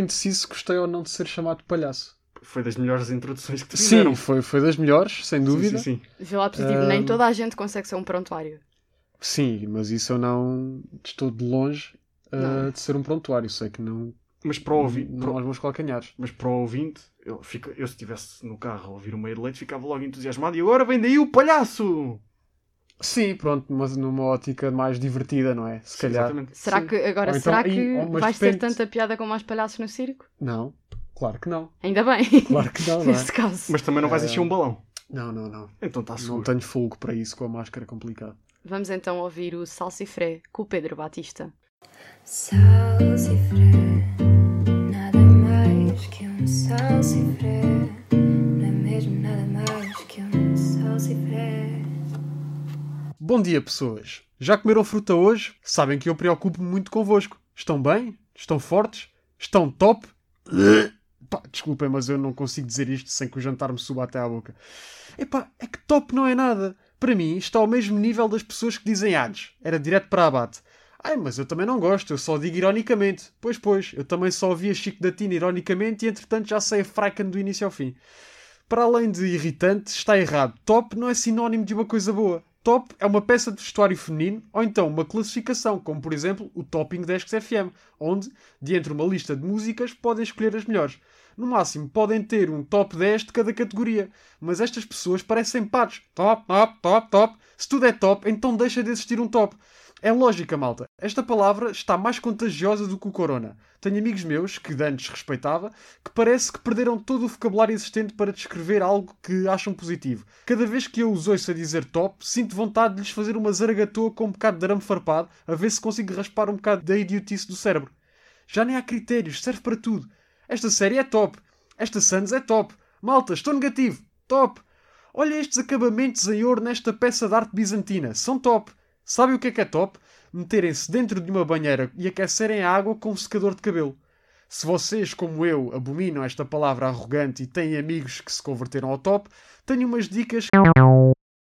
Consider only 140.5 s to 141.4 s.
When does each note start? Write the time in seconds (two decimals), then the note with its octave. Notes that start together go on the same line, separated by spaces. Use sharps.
140.53 G3
140.65 E3
140.76 C3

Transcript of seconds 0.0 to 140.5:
indeciso se gostei ou não de ser chamado de palhaço. Foi das melhores introduções que te fizeram. Sim, foi, foi das melhores, sem dúvida. Sim, sim, sim. Vê lá positivo, Ahm. nem toda a gente consegue ser um prontuário. Sim, mas isso eu não estou de longe Não. de ser um prontuário. Sei que não, Mas para o ouvinte, não aos meus calcanhares. mas para o ouvinte eu, fico, eu se estivesse no carro a ouvir o meio de leite ficava logo entusiasmado. E agora vem daí o palhaço! Sim, pronto, mas numa ótica mais divertida, não é? Se Sim, calhar. exatamente. Será Sim. que agora então- será que e- vais ter depende- tanta piada como aos palhaços no circo? Não, claro que não. Ainda bem. Claro que não, não é? Nesse caso. Mas também não vais Eh, encher um balão. Não, não, não. Então está Não seguro. tenho fogo para isso com a máscara complicado. Vamos então ouvir o Salsifré com o Pedro Batista. Salsifré, nada mais que um salsifré. Não é mesmo nada mais que um salsifré. Bom dia, pessoas. Já comeram fruta hoje? Sabem que eu preocupo-me muito convosco. Estão bem? Estão fortes? Estão top? Pá, desculpem, mas eu não consigo dizer isto sem que o jantar me suba até à boca. Epá, é que top não é nada. Para mim, está ao mesmo nível das pessoas que dizem ads. Era direto para abate. Ai, mas eu também não gosto, eu só digo ironicamente. Pois, pois, eu também só ouvia Chico da Tina ironicamente e entretanto já sei a fraican do início ao fim. Para além de irritante, está errado. Top não é sinónimo de uma coisa boa. Top é uma peça de vestuário feminino ou então uma classificação, como por exemplo o Topping Desks FM, onde, de uma lista de músicas, podem escolher as melhores. No máximo, podem ter um top 10 de cada categoria, mas estas pessoas parecem patos. Top, top, top, top. Se tudo é top, então deixa de existir um top. É lógica, malta. Esta palavra está mais contagiosa do que o corona. Tenho amigos meus, que antes respeitava, que parece que perderam todo o vocabulário existente para descrever algo que acham positivo. Cada vez que eu os ouço a dizer top, sinto vontade de lhes fazer uma zaragatoa com um bocado de arame farpado, a ver se consigo raspar um bocado da idiotice do cérebro. Já nem há critérios, serve para tudo. Esta série é top. Esta Sans é top. Malta, estou negativo. Top. Olha estes acabamentos em ouro nesta peça de arte bizantina. São top. Sabe o que é que é top? Meterem-se dentro de uma banheira e aquecerem a água com um secador de cabelo. Se vocês, como eu, abominam esta palavra arrogante e têm amigos que se converteram ao top, tenho umas dicas